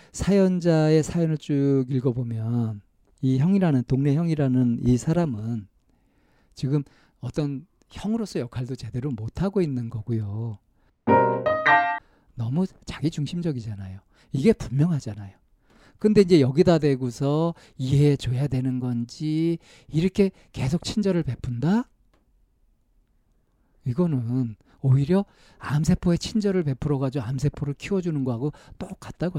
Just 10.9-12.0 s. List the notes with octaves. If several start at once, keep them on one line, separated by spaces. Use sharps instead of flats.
B2 G3 C4 A#4
D#5
F5 A5 D6 G6 A#6 B6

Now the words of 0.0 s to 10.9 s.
사연자의 사연을 쭉 읽어보면 이 형이라는 동네 형이라는 이 사람은 지금 어떤 형으로서 역할도 제대로 못하고 있는 거고요.